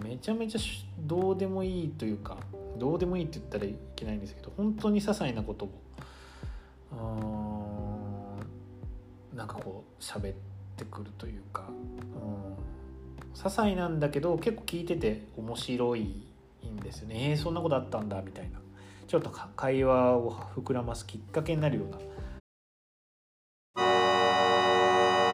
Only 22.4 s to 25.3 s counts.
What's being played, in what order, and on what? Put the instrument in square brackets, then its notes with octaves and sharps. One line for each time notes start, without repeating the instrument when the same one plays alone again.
[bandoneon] F#2 A#2 G3 F#4 B5 D#6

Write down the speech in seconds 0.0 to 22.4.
めちゃめちゃどうでもいいというかどうでもいいって言ったらいけないんですけど本当に些細なことをなんかこう喋ってくるというかうん些細なんだけど結構聞いてて面白いんですよね。えー、そんなことあったんだみたいな。ちょっと会話を膨らますきっかけになるような